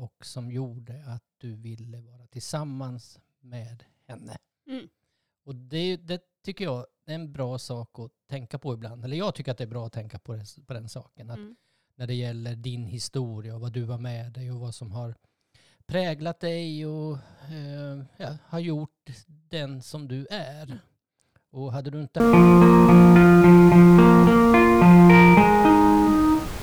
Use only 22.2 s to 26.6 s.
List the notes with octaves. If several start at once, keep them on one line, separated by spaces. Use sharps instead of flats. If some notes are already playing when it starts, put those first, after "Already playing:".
Already playing: A#3
F3
A#3
F3
F4
F3
F3
A#3
A#3
F4
F3
A#4
G#3
D#4